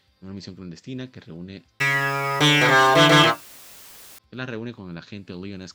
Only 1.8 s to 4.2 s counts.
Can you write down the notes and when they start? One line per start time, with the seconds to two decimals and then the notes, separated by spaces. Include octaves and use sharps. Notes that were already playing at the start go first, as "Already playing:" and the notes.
Already playing: C#3
2.41 D3
2.61 B2
2.69 C3
2.95 D3 E3
3.09 D3 E3
3.24 A#2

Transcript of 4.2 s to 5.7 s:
la reúne con el agente Leon S.